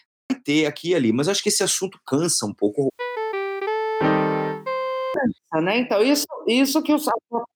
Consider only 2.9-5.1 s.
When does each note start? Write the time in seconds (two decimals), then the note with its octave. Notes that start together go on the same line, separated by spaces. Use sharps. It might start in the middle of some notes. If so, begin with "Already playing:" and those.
3.00 B4
3.17 A4
3.33 G4
3.61 G4
3.67 A4
4.00 D#3 G3 C4 D#4 G4
4.67 C5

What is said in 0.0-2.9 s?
vai ter aqui e ali, mas acho que esse assunto cansa um pouco.